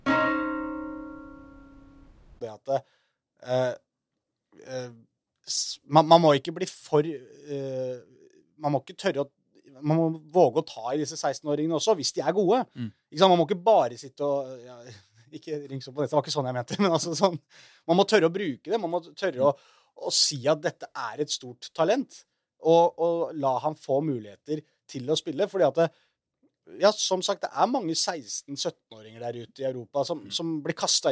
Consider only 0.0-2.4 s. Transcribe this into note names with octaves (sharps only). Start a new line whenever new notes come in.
C#4 D#4 C5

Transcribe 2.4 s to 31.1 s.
det at uh, s- man, man må ikke bli for uh, Man må ikke tørre å Man må våge å ta i disse 16-åringene også, hvis de er gode. Mm. Man må ikke bare sitte og ja, Ikke ring så på dette, det var ikke sånn jeg mente. men altså sånn, Man må tørre å bruke det. Man må tørre å, å si at dette er et stort talent. Og, og la han få muligheter til å spille. fordi at det, ja, som sagt, det er mange 16-17-åringer der ute i Europa som, som blir kasta